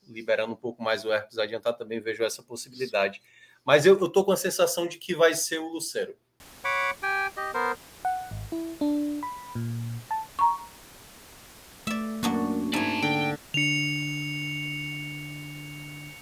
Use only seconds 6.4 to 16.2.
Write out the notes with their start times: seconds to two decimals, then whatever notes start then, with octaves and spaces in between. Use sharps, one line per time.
6.65 C#5 F#5 B5 D6
7.03 G4 G5 G#5
7.37 G4 D#5
7.54 B3 A#4 C5
8.05 F#5
8.31 G#1
8.52 E4
8.81 D4
9.23 B5
9.55 A#2
10.11 A5
10.39 A#5 C#6
11.87 A3 D5 E5
12.23 F#2 A#3 D4 F#4
12.73 G#2 D5 E5 G#5 A5
13.02 D3 G5
13.54 D3 D4 C#7 F7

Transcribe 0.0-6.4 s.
Liberando um pouco mais o Herpes adiantado, também vejo essa possibilidade. Mas eu, eu tô com a sensação de que vai ser o Lucero.